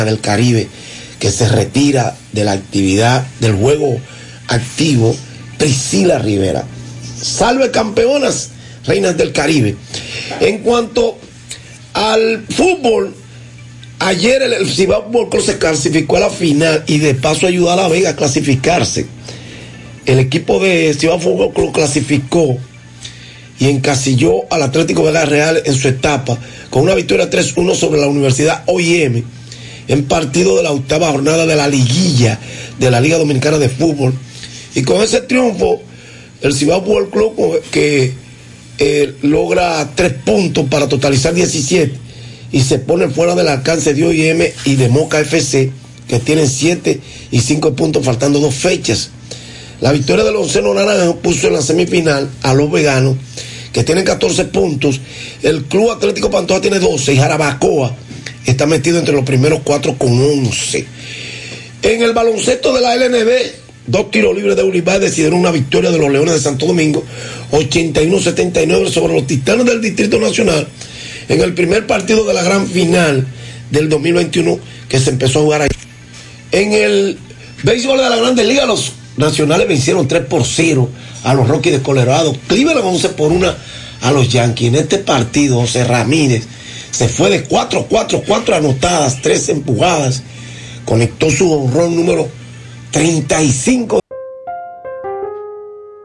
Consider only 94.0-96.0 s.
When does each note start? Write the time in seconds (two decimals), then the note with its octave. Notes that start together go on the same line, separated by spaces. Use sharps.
94.11 C5
94.47 F5
94.85 C5
95.04 G4
95.22 G#4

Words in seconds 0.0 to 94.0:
del Caribe que se retira de la actividad del juego activo, Priscila Rivera. Salve campeonas Reinas del Caribe. En cuanto al fútbol, ayer el, el Cibao se clasificó a la final y de paso ayudó a La Vega a clasificarse. El equipo de Cibao Fútbol Club clasificó y encasilló al Atlético Vega Real en su etapa con una victoria 3-1 sobre la Universidad OIM en partido de la octava jornada de la liguilla de la Liga Dominicana de Fútbol. Y con ese triunfo, el Cibao Fútbol Club que eh, logra tres puntos para totalizar 17 y se pone fuera del alcance de OIM y de Moca FC, que tienen 7 y 5 puntos faltando dos fechas. La victoria del Onceno Naranjo puso en la semifinal a los veganos, que tienen 14 puntos. El Club Atlético Pantoja tiene 12 y Jarabacoa está metido entre los primeros cuatro con 11. En el baloncesto de la LNB, dos tiros libres de Uribay decidieron una victoria de los Leones de Santo Domingo, 81-79 sobre los Titanes del Distrito Nacional, en el primer partido de la gran final del 2021 que se empezó a jugar ahí. En el béisbol de la Grande Liga, los nacionales vencieron 3 por 0 a los Rockies de Colorado, Cleveland 11 por 1 a los Yankees. En este partido, José Ramírez se fue de 4-4, 4 anotadas, 3 empujadas, conectó su honrón número 35